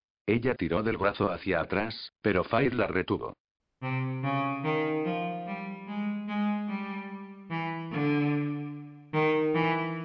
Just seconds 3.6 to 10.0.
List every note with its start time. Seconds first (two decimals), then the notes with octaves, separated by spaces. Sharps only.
3.83 C3
4.24 C#3
4.64 D#3
5.05 F3
5.46 G3
5.88 G#3
6.28 G#3
6.68 G3
7.50 E3
7.92 D3
9.13 D#3
9.54 E3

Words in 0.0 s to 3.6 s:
Ella tiró del brazo hacia atrás, pero Fight la retuvo.